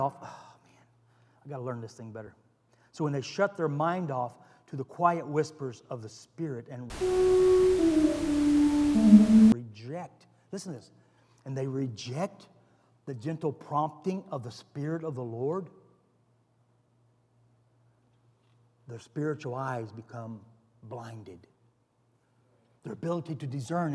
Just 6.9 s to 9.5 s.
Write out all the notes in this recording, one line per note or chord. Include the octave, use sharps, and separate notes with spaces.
F#4
E4
D#4
D4
A3
G#3
A3
A3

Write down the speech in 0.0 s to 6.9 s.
off, oh man, I got to learn this thing better. So when they shut their mind off to the quiet whispers of the Spirit and